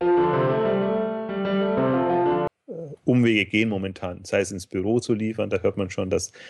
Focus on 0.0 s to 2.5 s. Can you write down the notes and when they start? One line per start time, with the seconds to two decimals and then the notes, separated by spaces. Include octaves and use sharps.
0.01 F3 F4
0.17 D3 D4
0.33 C3 C4
0.49 A3
0.65 G3
0.81 A3
1.29 G3
1.45 G3
1.61 A3
1.77 C3 C4
1.93 F3 F4
2.09 F3 F4
2.25 D3 D4